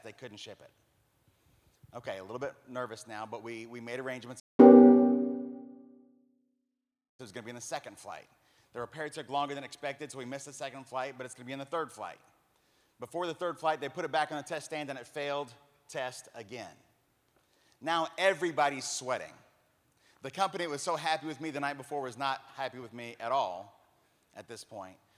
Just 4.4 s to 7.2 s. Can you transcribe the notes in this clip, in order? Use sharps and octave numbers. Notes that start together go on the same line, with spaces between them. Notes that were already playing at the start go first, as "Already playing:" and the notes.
B3 C#4 D#4 G4 A#4 B4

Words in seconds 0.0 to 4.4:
They couldn't ship it. Okay, a little bit nervous now, but we, we made arrangements.